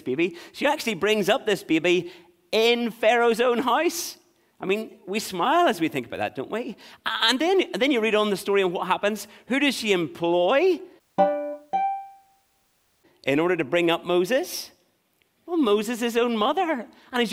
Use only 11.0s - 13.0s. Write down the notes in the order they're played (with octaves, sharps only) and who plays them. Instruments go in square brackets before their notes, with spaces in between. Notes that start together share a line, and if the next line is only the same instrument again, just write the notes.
[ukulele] D4 D5 G5 B5
G5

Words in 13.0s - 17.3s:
in order to bring up Moses? Well, Moses' his own mother. And as